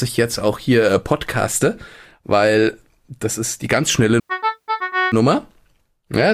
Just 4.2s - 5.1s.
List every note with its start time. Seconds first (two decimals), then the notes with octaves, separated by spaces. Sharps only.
4.30 F#4
4.43 A4
4.69 A4
4.81 F#4
4.93 F#4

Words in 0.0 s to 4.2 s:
ich jetzt auch hier äh, podcaste, weil das ist die ganz schnelle